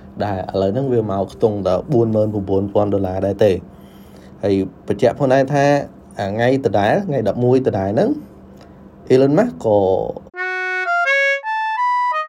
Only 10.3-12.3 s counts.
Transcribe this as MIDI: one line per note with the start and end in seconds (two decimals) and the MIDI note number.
10.36 10.85 66
10.86 11.04 77
11.06 11.34 73
11.45 11.75 81
11.77 12.09 83
12.12 12.21 75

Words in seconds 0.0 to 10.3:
ដែលឥឡូវហ្នឹងវាមកខ្ទង់ដល់49000ដុល្លារដែរទេ ហើយបញ្ជាក់ផងដែរថា ថ្ងៃដដែលថ្ងៃ11ដដែលហ្នឹង Elon Musk ក៏